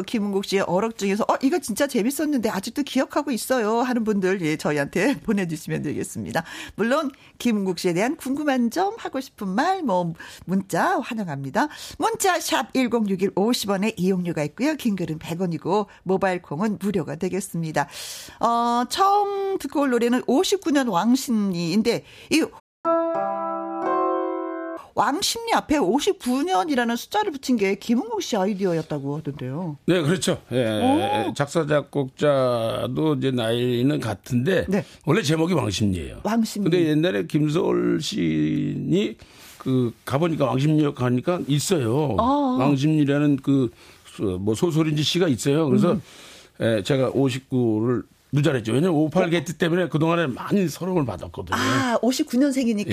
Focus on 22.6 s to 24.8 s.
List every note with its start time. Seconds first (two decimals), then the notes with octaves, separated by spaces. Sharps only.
22.85 E4
23.15 G3
23.82 F#4 C5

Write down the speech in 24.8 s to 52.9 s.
왕십리 앞에 59년이라는 숫자를 붙인 게 김은국 씨 아이디어였다고 하던데요. 네, 그렇죠. 예, 작사 작곡자도 이제 나이는 같은데 네. 원래 제목이 왕십리예요. 왕십리. 근데 옛날에 김소월 시인이 그 가보니까 왕십리역 가니까 있어요. 아. 왕십리라는 그 뭐 소설인지 시가 있어요. 그래서 음. 예, 제가 59를 누잘했죠. 왜냐면 58 게트 때문에 그동안에 많이 서름을 받았거든요. 아, 59년생이니까.